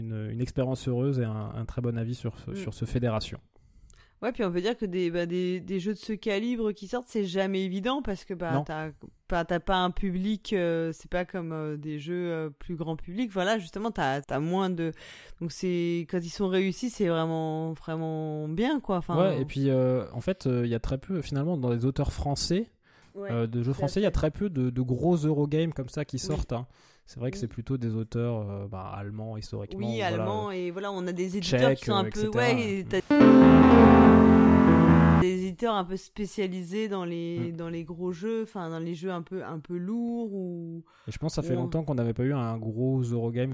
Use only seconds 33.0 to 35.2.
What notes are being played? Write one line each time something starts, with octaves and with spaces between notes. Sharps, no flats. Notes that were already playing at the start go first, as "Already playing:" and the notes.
D4
C3 A3 C4
E2
E2 C4
A#3
A3
C3 A#3
F2 A3
F2
F2
E3
E2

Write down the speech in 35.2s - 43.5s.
des éditeurs un peu spécialisés dans les Mm. dans les gros jeux, enfin dans les jeux un peu un peu lourds ou Et je pense que ça fait Ouais. longtemps qu'on n'avait pas eu un gros Eurogame Mm.